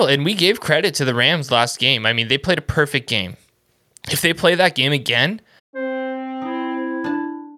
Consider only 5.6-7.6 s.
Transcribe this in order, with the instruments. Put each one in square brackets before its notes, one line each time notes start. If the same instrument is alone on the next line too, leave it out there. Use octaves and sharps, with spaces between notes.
[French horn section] C4 [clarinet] C5
[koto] D#4 [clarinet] E4
[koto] D4 A5